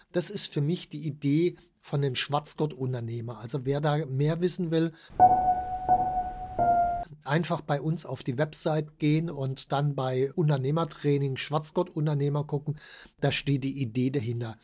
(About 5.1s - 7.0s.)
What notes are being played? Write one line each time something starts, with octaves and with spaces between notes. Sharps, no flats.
F#5
F#5
F5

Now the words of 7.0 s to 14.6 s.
einfach bei uns auf die Website gehen und dann bei Unternehmertraining Schwarzgott-Unternehmer gucken. Da steht die Idee dahinter.